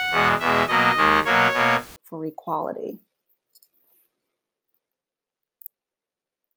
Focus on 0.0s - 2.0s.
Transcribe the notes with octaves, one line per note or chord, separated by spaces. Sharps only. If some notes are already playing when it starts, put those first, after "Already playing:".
Already playing: F#5
E2 B2 G#3
E2 B2 G#3 E5
B2 F#3 A#3 D#5
D#2 D#3 G#3
B2 F#3 A#3 C#5
B2 A#3